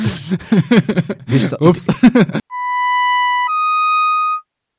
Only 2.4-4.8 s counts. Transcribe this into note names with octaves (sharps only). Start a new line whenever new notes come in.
B5
D#6